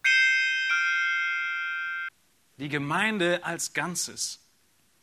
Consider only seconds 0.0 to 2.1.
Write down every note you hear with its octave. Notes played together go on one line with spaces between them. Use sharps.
G6 C7 C#7 D#7 E7 G7
F6 D7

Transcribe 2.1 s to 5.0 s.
Die Gemeinde als Ganzes.